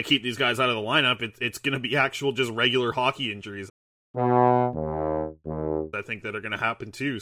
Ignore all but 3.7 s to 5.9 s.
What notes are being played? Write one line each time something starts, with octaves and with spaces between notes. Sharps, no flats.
B2
D#2
D#2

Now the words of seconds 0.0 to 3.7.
keep these guys out of the lineup. It, it's going to be actual just regular hockey injuries.